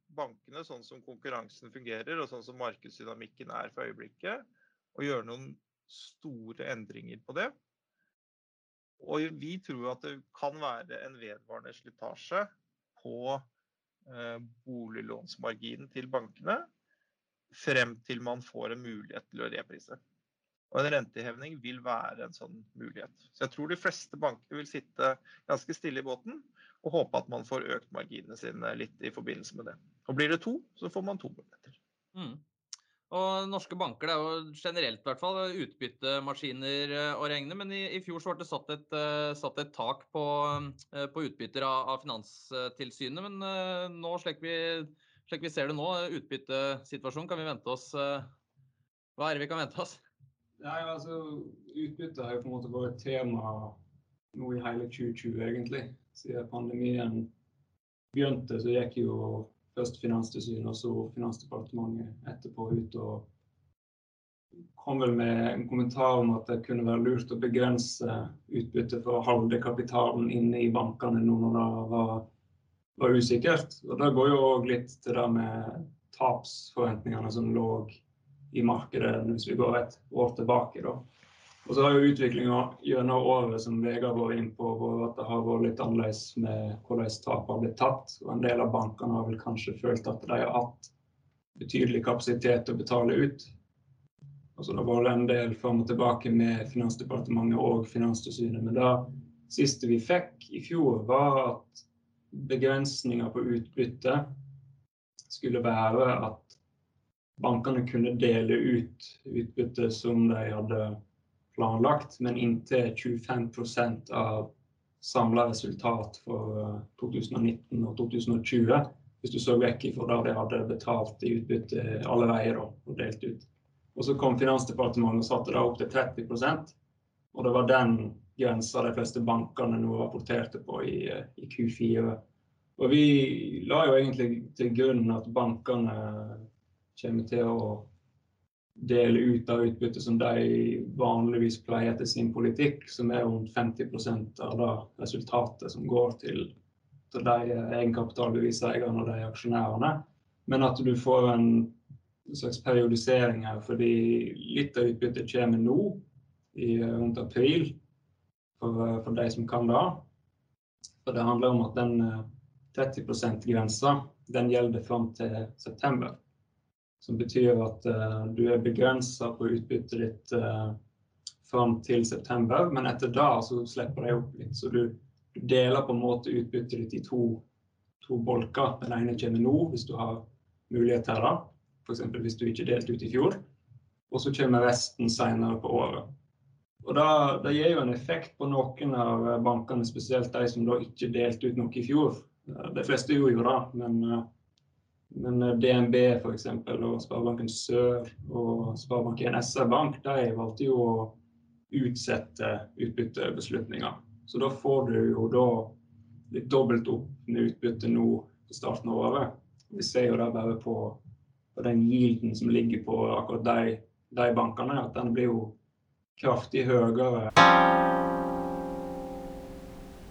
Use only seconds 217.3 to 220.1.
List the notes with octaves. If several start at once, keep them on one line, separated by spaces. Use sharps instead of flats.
F3 G3 C4 C#4